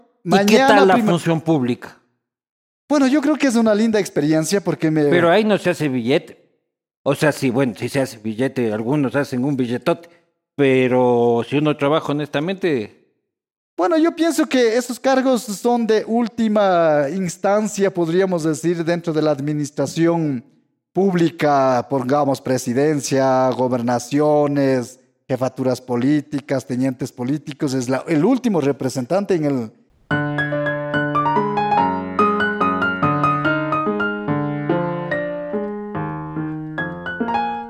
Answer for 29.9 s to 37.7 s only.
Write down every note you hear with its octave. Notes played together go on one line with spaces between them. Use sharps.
D3 F#6
G#6
D4
G#6
D3 F#6
D6
A#5
G#3 B5
G#5
G#5
F#2 A#5
G#3 D#6
F#6
F#2 D#6
F6
D3 D#6
D#6
D#4 F6
D#6
G#3
F6
D3
F3
D4 A#6
G#3
D#2
D#3
F2 G#6
F#6
A#3
A#5
G#5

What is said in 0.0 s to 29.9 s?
mañana... ¿Y qué tal la función pública? Bueno, yo creo que es una linda experiencia porque me... Pero ahí no se hace billete. O sea, sí, bueno, sí se hace billete, algunos hacen un billetote, pero si uno trabaja honestamente... Bueno, yo pienso que esos cargos son de última instancia, podríamos decir, dentro de la administración pública, pongamos presidencia, gobernaciones, jefaturas políticas, tenientes políticos, es el último representante en el...